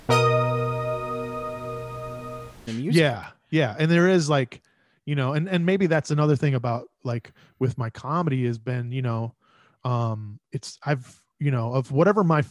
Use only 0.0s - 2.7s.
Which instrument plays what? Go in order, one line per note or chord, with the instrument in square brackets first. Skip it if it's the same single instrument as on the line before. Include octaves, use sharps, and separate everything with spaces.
[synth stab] B2 A#4 D#5 D#6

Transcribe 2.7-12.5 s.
the music. Yeah, yeah, and there is like you know and and maybe that's another thing about like with my comedy has been you know um it's i've you know of whatever my